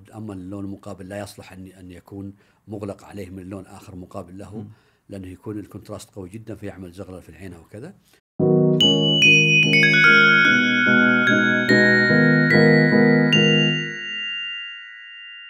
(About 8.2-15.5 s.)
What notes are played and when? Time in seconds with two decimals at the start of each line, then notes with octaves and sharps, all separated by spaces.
8.39 D#3 F#3 B3 D#4 F#4
8.81 D#3 G#3 C#4 F4 A#4 F#7
9.21 D#3 G#3 C#4 F4 A#4 D#7
9.63 D#3 G#3 C#4 F4 A#4 D#7
9.73 C#7
9.83 G#6
9.94 F#6
10.04 D#3 G#3 C#4 F4 A#4 F6
10.45 B2 G#3 B3 D#4 F#6
10.86 B2 G#3 B3 D#4
11.27 B2 G#3 B3 D#4 G#6
11.68 B2 G#3 B3 D#4 A#6
12.09 D#3 G#3 B3 F4 A#4
12.50 D#3 G#3 B3 F4 A#4 B6
12.91 D#3 G#3 B3 F4 A#4
13.33 D#3 G#3 B3 F4 A#4 F7